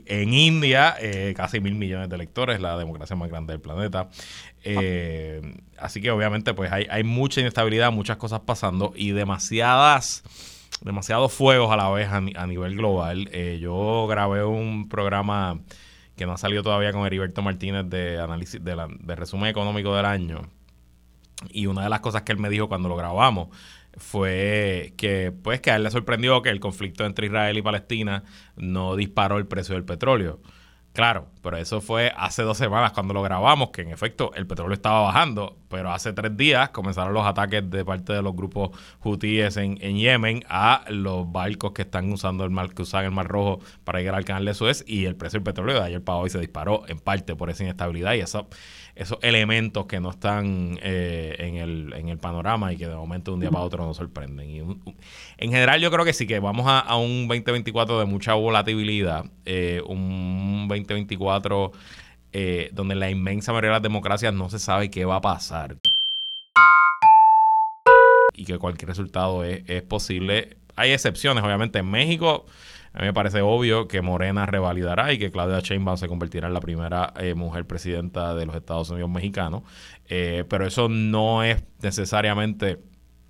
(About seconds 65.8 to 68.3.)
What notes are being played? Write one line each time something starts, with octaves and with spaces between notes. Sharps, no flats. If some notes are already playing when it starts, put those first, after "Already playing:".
G7
C6 D#6 F6 C#7
A5
A#4 C5 B5 F#6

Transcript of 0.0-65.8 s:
En India, eh, casi mil millones de electores, la democracia más grande del planeta. Eh, así que obviamente pues hay, hay mucha inestabilidad, muchas cosas pasando y demasiadas demasiados fuegos a la vez a, nivel global. Eh, yo grabé un programa que no ha salido todavía con Heriberto Martínez de análisis de, la, de resumen económico del año. Y una de las cosas que él me dijo cuando lo grabamos fue que pues que a él le sorprendió que el conflicto entre Israel y Palestina no disparó el precio del petróleo. Claro, pero eso fue hace dos semanas cuando lo grabamos, que en efecto el petróleo estaba bajando, pero hace tres días comenzaron los ataques de parte de los grupos hutíes en, en Yemen a los barcos que están usando el mar, que usan el Mar Rojo para llegar al canal de Suez y el precio del petróleo de ayer para hoy se disparó en parte por esa inestabilidad y eso esos elementos que no están eh, en, el, en el panorama y que de momento de un día para otro nos sorprenden. Y en general yo creo que sí que vamos a, un 2024 de mucha volatilidad, eh, un 2024 eh, donde la inmensa mayoría de las democracias no se sabe qué va a pasar